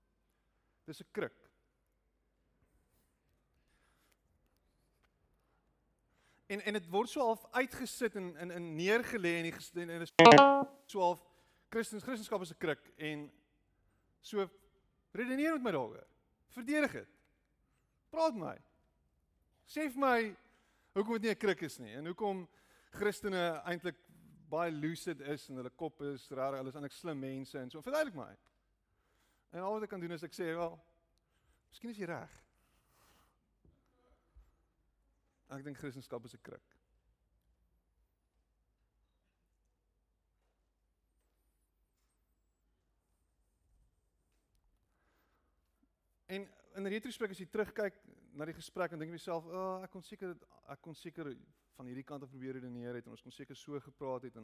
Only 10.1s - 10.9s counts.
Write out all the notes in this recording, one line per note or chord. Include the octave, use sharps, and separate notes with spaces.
E3
A#3
D3
C#4